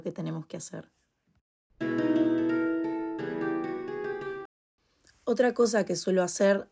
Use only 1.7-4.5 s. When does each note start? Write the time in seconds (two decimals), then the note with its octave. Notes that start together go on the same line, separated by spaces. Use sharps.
1.81 B2 G#3 B3 E4
1.98 D#4
2.16 E4
2.38 A4
2.49 A#4
2.84 A4
3.18 E3 G3 B3 G#4
3.41 G4
3.64 F#4
3.88 G#4
4.04 G4
4.21 G4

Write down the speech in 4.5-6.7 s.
Otra cosa que suelo hacer,